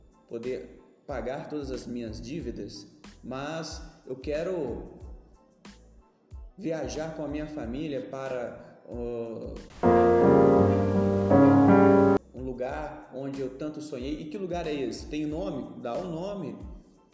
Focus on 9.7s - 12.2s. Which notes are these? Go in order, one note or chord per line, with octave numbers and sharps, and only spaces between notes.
F2 A#3
C#3 G3
G2
G3
G#2 C#3 C#4
G3